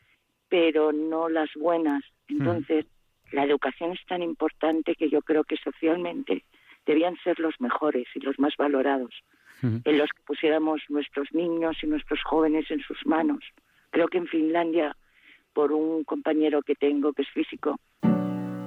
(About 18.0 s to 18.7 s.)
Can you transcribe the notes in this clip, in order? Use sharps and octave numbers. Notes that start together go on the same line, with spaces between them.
B2 F#3 B3 D4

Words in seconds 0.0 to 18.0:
pero no las buenas. Hmm. Entonces, la educación es tan importante que yo creo que socialmente debían ser los mejores y los más valorados, en los que pusiéramos nuestros niños y nuestros jóvenes en sus manos. Creo que en Finlandia, por un compañero que tengo que es físico